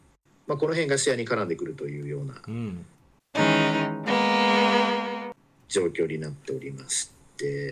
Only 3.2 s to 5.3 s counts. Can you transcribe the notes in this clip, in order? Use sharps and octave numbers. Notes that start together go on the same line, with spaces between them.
D#3 E3 G#3 C#4 D#4
G#3 A#3 B3